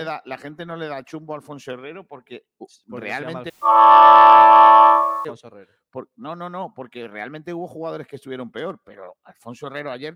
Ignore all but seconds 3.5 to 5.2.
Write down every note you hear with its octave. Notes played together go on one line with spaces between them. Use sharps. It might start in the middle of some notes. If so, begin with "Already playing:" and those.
E4 C#5 D5 A5 C#6 D6